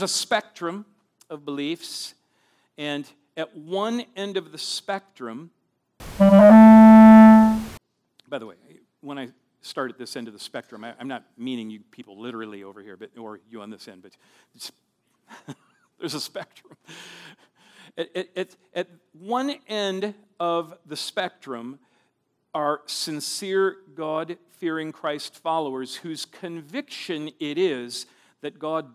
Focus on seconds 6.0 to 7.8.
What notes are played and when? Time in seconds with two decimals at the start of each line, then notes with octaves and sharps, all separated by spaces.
6.20 G3
6.30 G3
6.40 G#3
6.50 A3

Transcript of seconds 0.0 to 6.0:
a spectrum of beliefs, and at one end of the spectrum,